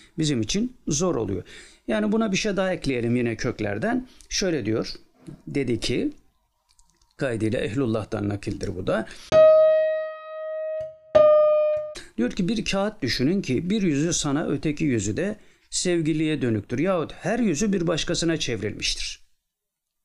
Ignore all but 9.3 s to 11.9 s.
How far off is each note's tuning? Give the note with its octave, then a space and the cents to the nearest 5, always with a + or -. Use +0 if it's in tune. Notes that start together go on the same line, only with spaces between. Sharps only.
D#5 +15
D#5 -45